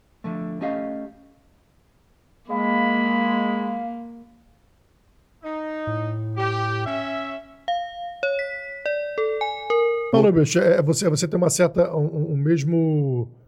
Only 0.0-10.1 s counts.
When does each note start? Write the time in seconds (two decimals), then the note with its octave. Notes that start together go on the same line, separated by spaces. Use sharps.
0.24 D3 F3 A3
0.61 A3 C#4 G4 D#5 F5
2.50 G#3 A#3 F5 B5
5.43 D#4
5.87 A2
6.37 G4
6.86 C#4 E5
7.68 F5
8.23 C#5
8.39 B6
8.86 D5
9.18 A4
9.41 G#5
9.70 A#4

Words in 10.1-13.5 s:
Não, não, bicho, é você, você tem uma certa, um, um mesmo,